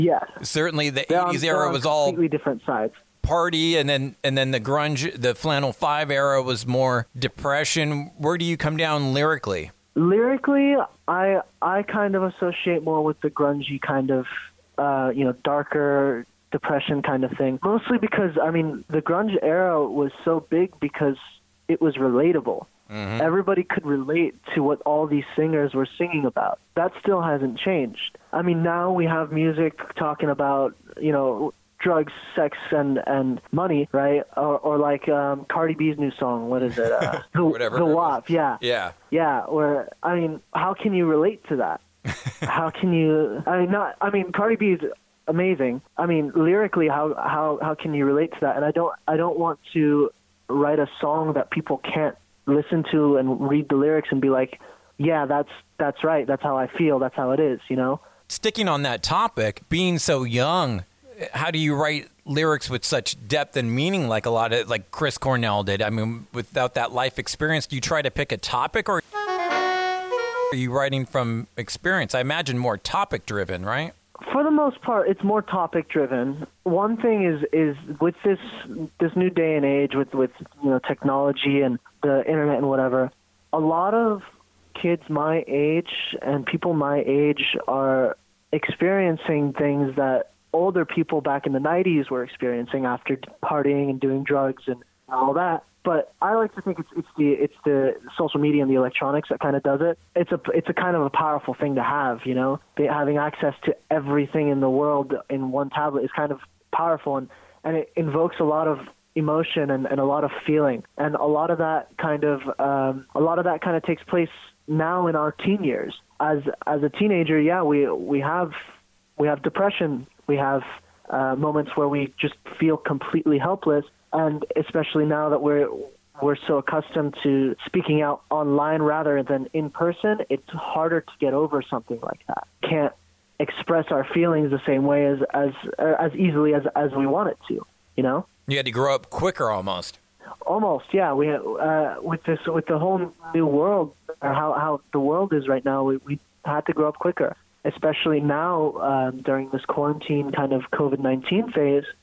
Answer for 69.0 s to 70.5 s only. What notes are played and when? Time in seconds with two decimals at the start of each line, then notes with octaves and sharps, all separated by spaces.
69.15 G#4
69.27 F#4
69.39 F4
69.50 A#3 D4 F#4
70.12 B4
70.18 A#4
70.35 B4